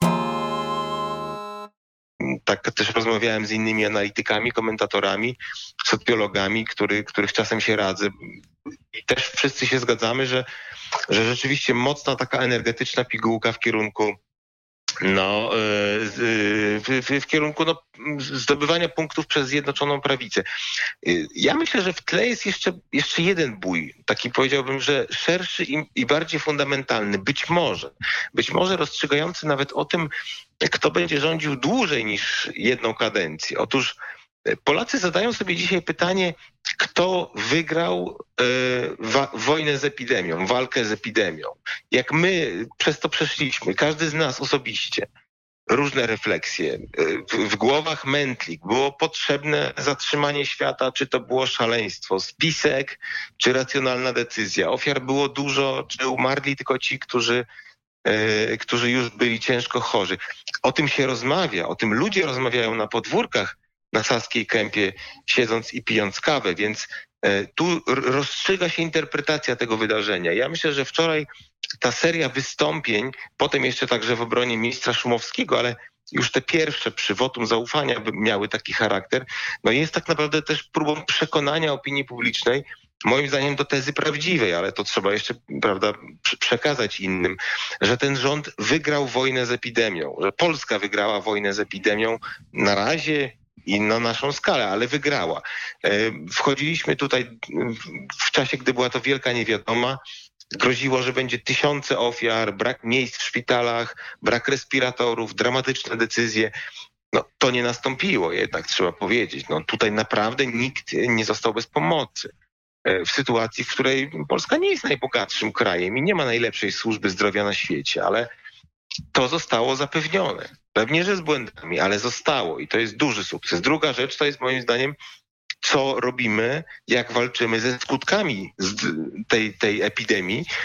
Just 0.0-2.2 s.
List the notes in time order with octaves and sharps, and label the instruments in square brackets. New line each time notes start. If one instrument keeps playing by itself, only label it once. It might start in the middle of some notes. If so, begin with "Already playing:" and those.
[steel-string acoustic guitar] D#2 F4 [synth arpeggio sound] F3 [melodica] G#3 E6 [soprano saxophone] C6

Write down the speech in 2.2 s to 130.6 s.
Tak też rozmawiałem z innymi analitykami, komentatorami, socjologami, który, których czasem się radzę. I też wszyscy się zgadzamy, że, że rzeczywiście mocna taka energetyczna pigułka w kierunku no, e, w, w, w, kierunku no, zdobywania punktów przez Zjednoczoną Prawicę. E, ja myślę, że w tle jest jeszcze, jeszcze jeden bój, taki powiedziałbym, że szerszy i, i bardziej fundamentalny, być może, być może rozstrzygający nawet o tym, kto będzie rządził dłużej niż jedną kadencję. Otóż Polacy zadają sobie dzisiaj pytanie, kto wygrał e, wojnę z epidemią, walkę z epidemią. Jak my przez to przeszliśmy, każdy z nas osobiście, różne refleksje. E, w, głowach mętlik było potrzebne zatrzymanie świata, czy to było szaleństwo, spisek, czy racjonalna decyzja. Ofiar było dużo, czy umarli tylko ci, którzy e, którzy już byli ciężko chorzy. O tym się rozmawia, o tym ludzie rozmawiają na podwórkach na Saskiej Kępie, siedząc i pijąc kawę, więc e, tu rozstrzyga się interpretacja tego wydarzenia. Ja myślę, że wczoraj ta seria wystąpień, potem jeszcze także w obronie ministra Szumowskiego, ale już te pierwsze przy wotum zaufania miały taki charakter, no jest tak naprawdę też próbą przekonania opinii publicznej, moim zdaniem do tezy prawdziwej, ale to trzeba jeszcze, prawda, przekazać innym, że ten rząd wygrał wojnę z epidemią, że Polska wygrała wojnę z epidemią na razie i na naszą skalę, ale wygrała. E, wchodziliśmy tutaj w czasie, gdy była to wielka niewiadoma, groziło, że będzie tysiące ofiar, brak miejsc w szpitalach, brak respiratorów, dramatyczne decyzje. No, to nie nastąpiło jednak, trzeba powiedzieć. No, tutaj naprawdę nikt nie został bez pomocy. E, w sytuacji, w której Polska nie jest najbogatszym krajem i nie ma najlepszej służby zdrowia na świecie, ale to zostało zapewnione. Pewnie, że z błędami, ale zostało i to jest duży sukces. Druga rzecz to jest moim zdaniem, co robimy, jak walczymy ze skutkami tej, tej epidemii,